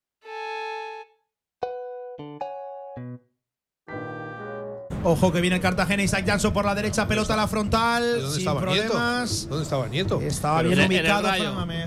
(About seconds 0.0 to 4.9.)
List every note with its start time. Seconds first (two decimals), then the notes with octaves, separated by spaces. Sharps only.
0.24 A4 G#5
1.63 B4 F#5
2.19 D3
2.41 C#5 F#5 G#5
2.97 B2
3.88 A#1 D#3 G4 B4 F5 B6
4.38 F#2 C#3 G#3 F#4